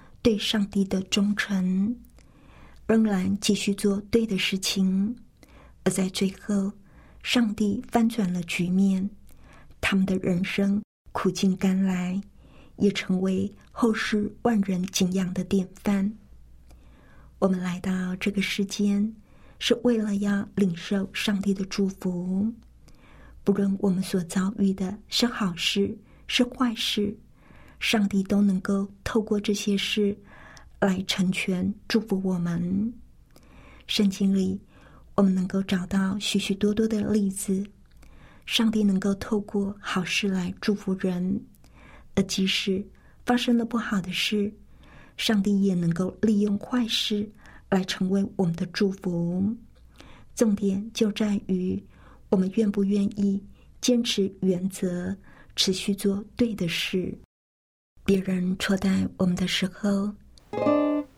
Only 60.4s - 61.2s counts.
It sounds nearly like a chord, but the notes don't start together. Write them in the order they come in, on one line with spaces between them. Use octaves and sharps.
G#4 C5 D#5 D4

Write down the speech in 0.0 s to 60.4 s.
对上帝的忠诚，仍然继续做对的事情，而在最后，上帝翻转了局面，他们的人生。苦尽甘来，也成为后世万人敬仰的典范。我们来到这个世间，是为了要领受上帝的祝福。不论我们所遭遇的是好事是坏事，上帝都能够透过这些事来成全祝福我们。圣经里，我们能够找到许许多多的例子。上帝能够透过好事来祝福人，而即使发生了不好的事，上帝也能够利用坏事来成为我们的祝福。重点就在于我们愿不愿意坚持原则，持续做对的事。别人错待我们的时候，